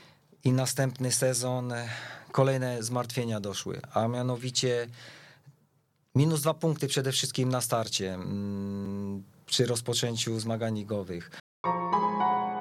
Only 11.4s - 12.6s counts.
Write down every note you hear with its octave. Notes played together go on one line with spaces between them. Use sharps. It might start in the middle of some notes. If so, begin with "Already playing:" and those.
F3 A#5 C#6
G#3 G#5 B5
G#3 F#5 A#5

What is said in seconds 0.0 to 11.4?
i następny sezon kolejne zmartwienia doszły, a mianowicie minus dwa punkty przede wszystkim na starcie mm, przy rozpoczęciu zmagań ligowych.